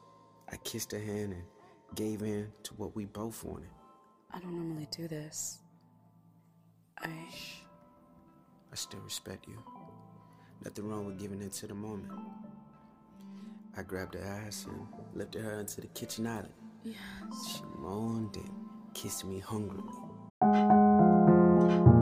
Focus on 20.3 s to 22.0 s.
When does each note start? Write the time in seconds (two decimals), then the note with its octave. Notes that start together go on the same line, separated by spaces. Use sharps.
20.41 G#3 F#5
20.70 G#3 F#5
20.99 F3 F5
21.27 F3
21.56 G#3
21.86 A#2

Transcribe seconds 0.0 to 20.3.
I kissed her hand and gave in to what we both wanted. I don't normally do this. I. I still respect you. Nothing wrong with giving in to the moment. I grabbed her ass and lifted her into the kitchen island. Yes. She moaned and kissed me hungrily.